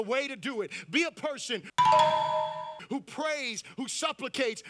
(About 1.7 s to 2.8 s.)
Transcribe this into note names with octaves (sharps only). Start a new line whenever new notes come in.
B5
A5
D#5
A#5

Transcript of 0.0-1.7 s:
way to do it. Be a person